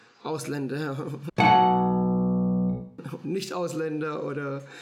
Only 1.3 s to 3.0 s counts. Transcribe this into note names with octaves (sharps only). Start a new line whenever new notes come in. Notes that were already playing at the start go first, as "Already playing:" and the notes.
B1 F#5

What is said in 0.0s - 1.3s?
Ausländer,